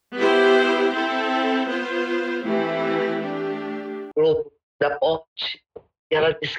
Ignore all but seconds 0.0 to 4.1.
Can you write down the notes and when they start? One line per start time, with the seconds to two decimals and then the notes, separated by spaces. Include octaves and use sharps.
0.16 B3 E4 G4 C5
0.92 C4 E4 A4
1.68 B3 F4 C5
2.45 E3 A3 C4 E4 G4
3.21 A3 D4 G4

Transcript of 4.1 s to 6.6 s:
Globo da Morte. E ela disse